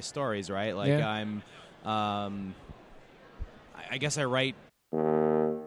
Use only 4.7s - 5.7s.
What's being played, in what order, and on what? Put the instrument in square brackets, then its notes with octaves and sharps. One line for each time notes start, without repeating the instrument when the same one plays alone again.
[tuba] D#2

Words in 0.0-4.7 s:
stories, right? Like Yeah. I'm, um, I, I guess I write